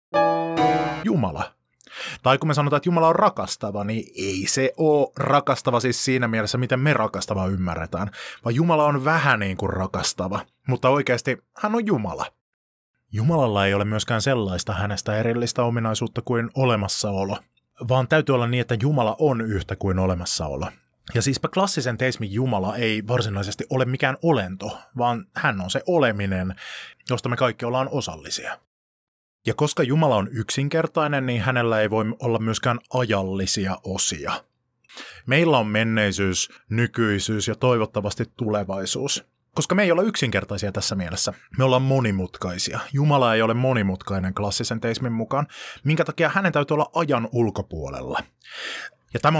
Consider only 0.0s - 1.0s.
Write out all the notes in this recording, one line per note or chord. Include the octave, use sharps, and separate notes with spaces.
E3 D5 G#5
C#2 D#3 E5 F#5 B5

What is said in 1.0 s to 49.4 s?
Jumala. Tai kun me sanotaan, että Jumala on rakastava, niin ei se ole rakastava siis siinä mielessä, miten me rakastava ymmärretään, vaan Jumala on vähän niin kuin rakastava, mutta oikeasti hän on Jumala. Jumalalla ei ole myöskään sellaista hänestä erillistä ominaisuutta kuin olemassaolo, vaan täytyy olla niin, että Jumala on yhtä kuin olemassaolo. Ja siispä klassisen teismin Jumala ei varsinaisesti ole mikään olento, vaan hän on se oleminen, josta me kaikki ollaan osallisia. Ja koska Jumala on yksinkertainen, niin hänellä ei voi olla myöskään ajallisia osia. Meillä on menneisyys, nykyisyys ja toivottavasti tulevaisuus. Koska me ei olla yksinkertaisia tässä mielessä. Me ollaan monimutkaisia. Jumala ei ole monimutkainen klassisen teismin mukaan, minkä takia hänen täytyy olla ajan ulkopuolella. Ja tämä